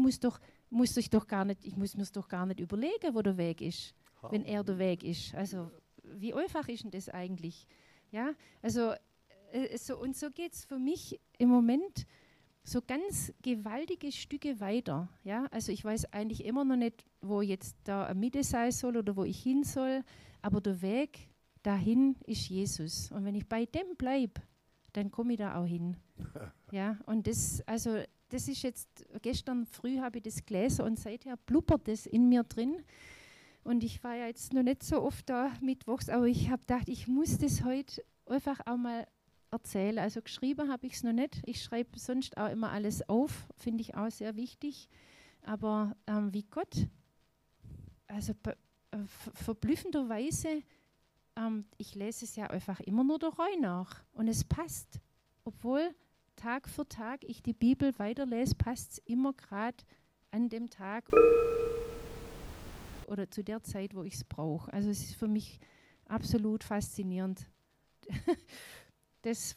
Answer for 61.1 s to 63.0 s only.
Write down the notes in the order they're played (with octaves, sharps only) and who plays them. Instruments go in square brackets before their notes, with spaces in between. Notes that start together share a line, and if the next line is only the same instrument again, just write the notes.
[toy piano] A4 A#4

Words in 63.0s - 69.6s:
oder zu der Zeit, wo ich es brauche. Also es ist für mich absolut faszinierend. das